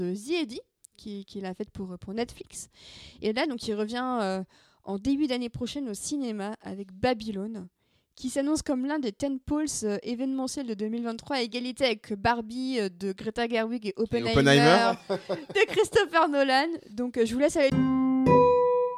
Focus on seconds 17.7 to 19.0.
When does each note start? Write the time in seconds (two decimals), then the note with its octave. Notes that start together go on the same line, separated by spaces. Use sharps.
17.72 C4
18.26 B4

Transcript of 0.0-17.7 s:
The Eddie, qui- qu'il a faite pour, pour Netflix. Et là, donc, il revient euh, en début d'année prochaine au cinéma avec Babylone, qui s'annonce comme l'un des 10 poles euh, événementiels de 2023 à égalité avec Barbie de Greta Gerwig et Oppenheimer, Oppenheimer. de Christopher Nolan. Donc je vous laisse aller